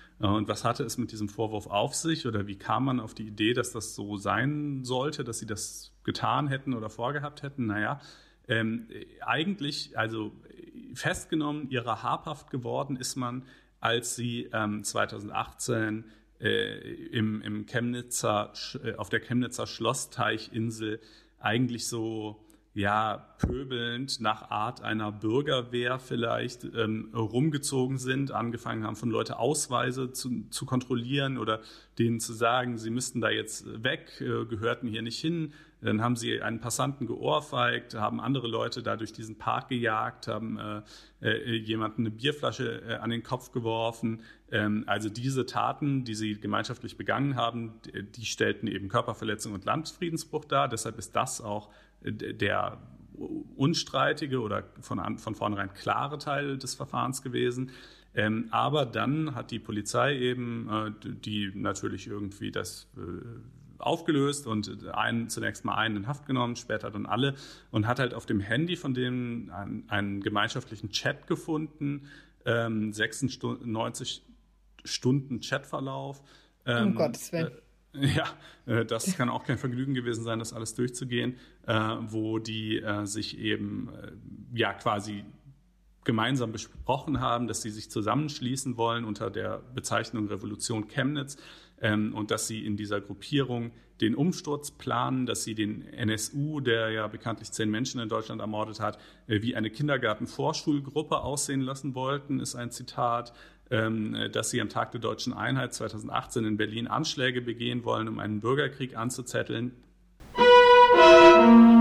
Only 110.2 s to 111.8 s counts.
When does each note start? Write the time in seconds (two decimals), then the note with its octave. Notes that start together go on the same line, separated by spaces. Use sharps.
110.37 B4 B5
110.95 F4 B4 E5
111.37 A#3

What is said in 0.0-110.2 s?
Äh, und was hatte es mit diesem Vorwurf auf sich oder wie kam man auf die Idee, dass das so sein sollte, dass sie das getan hätten oder vorgehabt hätten? Naja, ähm, eigentlich, also festgenommen, ihrer habhaft geworden ist man, als sie ähm, 2018 äh, im, im Chemnitzer, äh, auf der Chemnitzer Schlossteichinsel eigentlich so ja, pöbelnd nach Art einer Bürgerwehr vielleicht ähm, rumgezogen sind, angefangen haben von Leute Ausweise zu, zu kontrollieren oder denen zu sagen, sie müssten da jetzt weg, äh, gehörten hier nicht hin. Dann haben sie einen Passanten geohrfeigt, haben andere Leute da durch diesen Park gejagt, haben äh, äh, jemanden eine Bierflasche äh, an den Kopf geworfen. Ähm, also diese Taten, die sie gemeinschaftlich begangen haben, die stellten eben Körperverletzung und Landfriedensbruch dar. Deshalb ist das auch der unstreitige oder von, von vornherein klare Teil des Verfahrens gewesen. Ähm, aber dann hat die Polizei eben, äh, die natürlich irgendwie das äh, aufgelöst und einen, zunächst mal einen in Haft genommen, später dann alle und hat halt auf dem Handy von denen einen, einen gemeinschaftlichen Chat gefunden, ähm, 96 Stunden Chatverlauf. Ähm, um Gottes Willen. Äh, ja, äh, das kann auch kein Vergnügen gewesen sein, das alles durchzugehen, äh, wo die äh, sich eben ja quasi gemeinsam besprochen haben, dass sie sich zusammenschließen wollen unter der Bezeichnung Revolution Chemnitz ähm, und dass sie in dieser Gruppierung den Umsturz planen, dass sie den NSU, der ja bekanntlich zehn Menschen in Deutschland ermordet hat, wie eine Kindergarten-Vorschulgruppe aussehen lassen wollten, ist ein Zitat ähm, dass sie am Tag der deutschen Einheit 2018 in Berlin Anschläge begehen wollen, um einen Bürgerkrieg anzuzetteln.